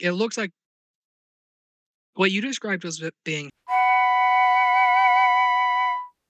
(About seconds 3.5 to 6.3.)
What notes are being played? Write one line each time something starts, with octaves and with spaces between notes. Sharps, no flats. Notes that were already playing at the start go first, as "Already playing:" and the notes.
F#5 B5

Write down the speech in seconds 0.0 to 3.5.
it looks like what you described was being